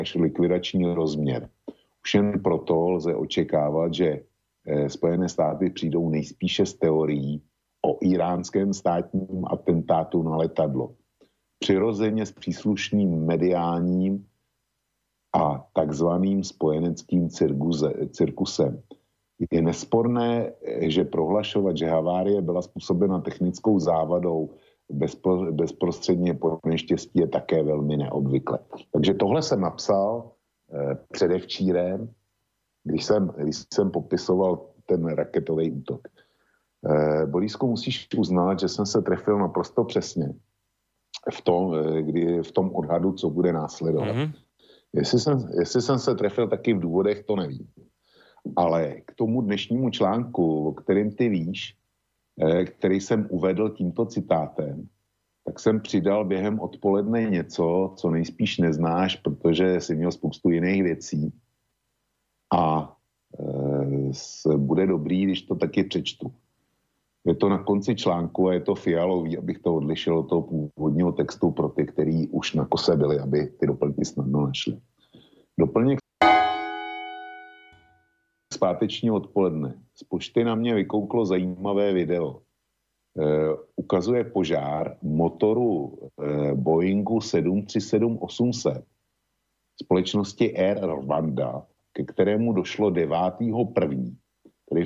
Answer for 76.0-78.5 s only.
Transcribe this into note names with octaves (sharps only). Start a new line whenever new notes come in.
E4 G#4 F#5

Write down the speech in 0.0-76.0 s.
až likvidační rozměr. Už jen proto lze očekávat, že eh, Spojené státy přijdou nejspíše s teorií o iránském státním atentátu na letadlo přirozeně s příslušným mediálním a takzvaným spojeneckým cirkuze, cirkusem. Je nesporné, že prohlašovat, že havárie byla způsobena technickou závadou bezprostředně po neštěstí je také velmi neobvykle. Takže tohle jsem napsal eh, předevčírem, když jsem, když jsem popisoval ten raketový útok. Eh, Borisku, musíš uznat, že jsem se trefil naprosto přesně v tom, eh, kdy, v tom odhadu, co bude následovat. Mm-hmm. Jestli, jsem, jestli jsem se trefil taky v důvodech, to nevím. Ale k tomu dnešnímu článku, o kterým ty víš, eh, který jsem uvedl tímto citátem, tak jsem přidal během odpoledne něco, co nejspíš neznáš, protože jsi měl spoustu jiných věcí. A e, bude dobrý, když to taky přečtu. Je to na konci článku a je to fialový, abych to odlišil od toho původního textu pro ty, kteří už na kose byli, aby ty doplňky snadno našli. Doplněk